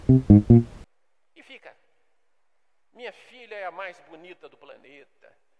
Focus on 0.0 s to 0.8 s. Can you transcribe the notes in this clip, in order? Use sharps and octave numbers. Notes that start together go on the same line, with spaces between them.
C3
G#2
A#2